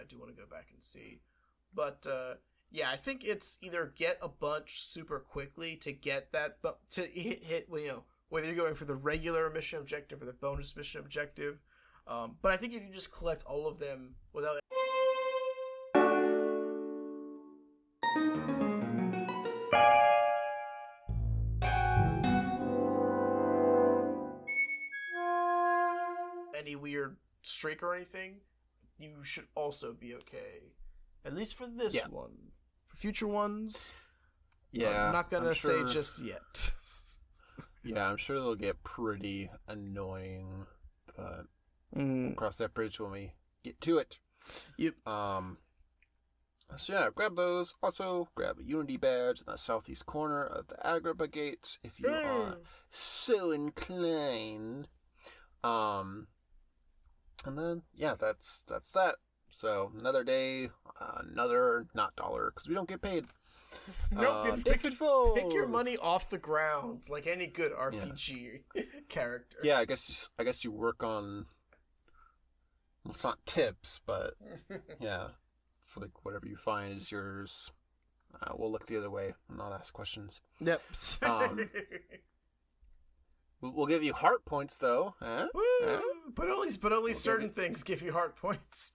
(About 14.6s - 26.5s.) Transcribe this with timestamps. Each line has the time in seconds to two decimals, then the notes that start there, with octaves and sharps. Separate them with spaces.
14.73 C5
15.95 A3 D4 F#4
18.03 A#5
18.16 D#4
18.35 D#2
18.48 C#4
18.61 G#3
18.81 A#2
18.98 F#3
19.13 F#4
19.29 B5
19.45 A#4
19.73 D5 F5 G#5
21.09 A1
21.62 F#4 G5 G#5
21.96 G#2 C#3 E3
22.24 G3 B3 C4 F#4
22.57 D2 G2 B3 C4 E4 B4
24.48 C#7
24.92 G#6
25.10 F4